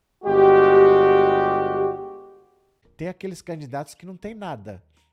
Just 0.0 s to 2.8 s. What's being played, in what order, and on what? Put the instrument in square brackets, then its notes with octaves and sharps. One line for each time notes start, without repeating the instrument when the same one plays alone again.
[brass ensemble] G1 G#3 F#4 G4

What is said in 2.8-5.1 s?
Tem aqueles candidatos que não tem nada.